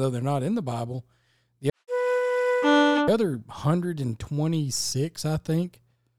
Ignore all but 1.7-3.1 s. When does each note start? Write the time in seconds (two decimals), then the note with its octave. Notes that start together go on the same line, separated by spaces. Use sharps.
1.89 B4
2.63 D4